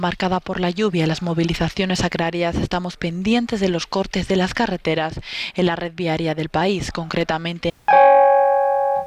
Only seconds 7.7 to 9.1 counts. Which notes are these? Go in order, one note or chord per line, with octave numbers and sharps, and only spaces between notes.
C#5 G5 G#5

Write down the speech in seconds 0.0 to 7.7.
marcada por la lluvia y las movilizaciones agrarias estamos pendientes de los cortes de las carreteras en la red viaria del país, concretamente